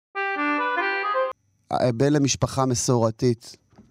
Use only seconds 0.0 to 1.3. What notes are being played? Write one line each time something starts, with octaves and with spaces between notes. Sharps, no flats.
G4
D4
B4
F4
G4
G#4
C5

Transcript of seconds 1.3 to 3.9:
אה, בן למשפחה מסורתית,